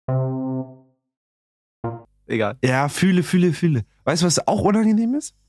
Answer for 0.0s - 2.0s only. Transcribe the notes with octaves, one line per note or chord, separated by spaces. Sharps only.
C3
A#2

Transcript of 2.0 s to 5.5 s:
Egal. Ja, fühle, fühle, fühle. Weißt du, was auch unangenehm ist?